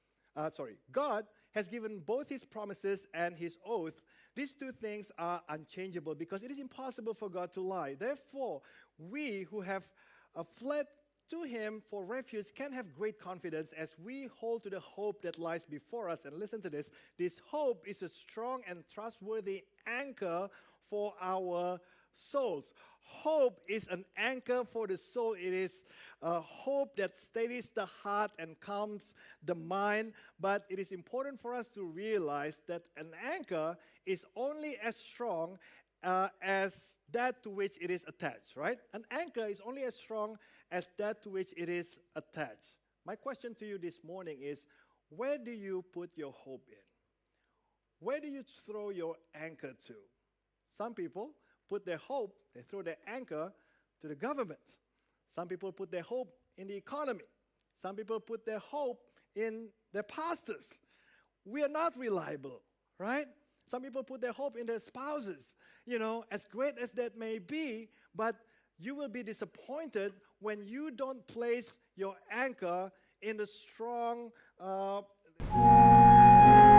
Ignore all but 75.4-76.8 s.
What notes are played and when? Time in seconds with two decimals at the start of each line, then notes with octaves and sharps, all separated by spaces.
75.53 B2 F#3 A#3 G#5
76.40 B2 G#3 C4